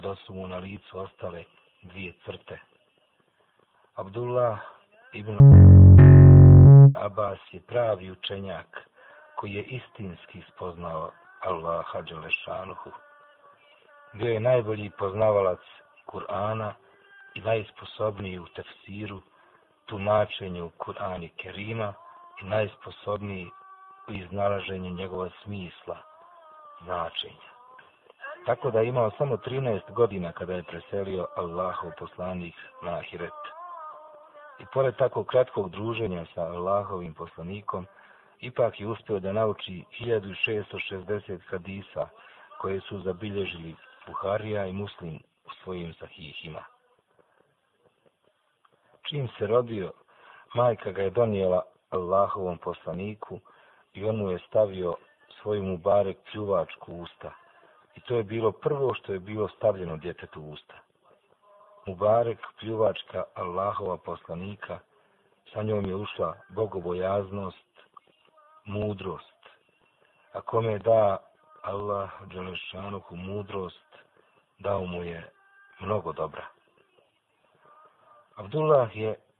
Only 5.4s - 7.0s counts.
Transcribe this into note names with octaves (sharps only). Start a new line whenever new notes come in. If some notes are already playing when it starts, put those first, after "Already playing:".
Already playing: C#3
F#2
C#3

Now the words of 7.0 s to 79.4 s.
Abbas je pravi učenjak koji je istinski spoznao Allaha Đalešanuhu. Bio je najbolji poznavalac Kur'ana i najsposobniji u tefsiru, tumačenju Kur'ani Kerima i najsposobniji u iznalaženju njegova smisla, značenja. Tako da je imao samo 13 godina kada je preselio Allahov poslanik na Ahiret. I pored tako kratkog druženja sa Allahovim poslanikom, ipak je uspio da nauči 1660 hadisa koje su zabilježili Buharija i Muslim u svojim sahihima. Čim se rodio, majka ga je donijela Allahovom poslaniku i on mu je stavio svoju mubarek pljuvačku usta. I to je bilo prvo što je bilo stavljeno djetetu u usta. Mubarek, pljuvačka Allahova poslanika, sa njom je ušla bogobojaznost, mudrost. A kome da Allah Đelešanuhu mudrost, dao mu je mnogo dobra. Abdullah je